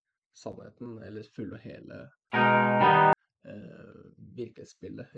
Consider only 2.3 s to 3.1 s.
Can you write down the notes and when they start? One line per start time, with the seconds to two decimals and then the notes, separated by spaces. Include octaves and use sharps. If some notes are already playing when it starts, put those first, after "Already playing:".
2.33 B2 G#3 D#4 A#4
2.80 D#3 G3 B3 D#4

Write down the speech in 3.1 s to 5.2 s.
eh, virkelighetsbildet.